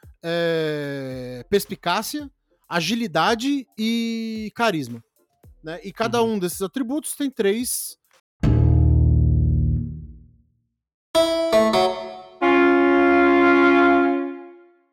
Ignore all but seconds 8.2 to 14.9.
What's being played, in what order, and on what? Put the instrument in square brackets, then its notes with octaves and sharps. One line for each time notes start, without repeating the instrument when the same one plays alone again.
[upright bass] A#1 D#2
[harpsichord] E4
A3
F#3
[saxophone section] C#4 F4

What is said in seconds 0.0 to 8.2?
é, perspicácia, agilidade e carisma. Né? E cada um desses atributos tem três